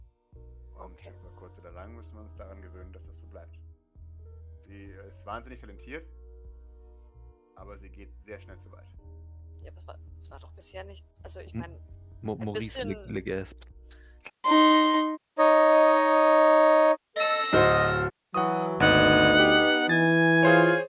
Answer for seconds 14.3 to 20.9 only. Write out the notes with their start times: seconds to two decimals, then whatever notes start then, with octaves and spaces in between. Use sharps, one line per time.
14.45 D#4 C6
15.38 D#4 C#5 D#5
17.16 A4 D#5 E6 A#6
17.53 D1 F#4 C5 D#5 F6
18.34 E3 F#3 F#5 D#6
18.80 G#1 D2 B3 D#4 F#5
19.39 G4
19.89 E3 G#5 A6
20.43 F4 G#4 C5 C#5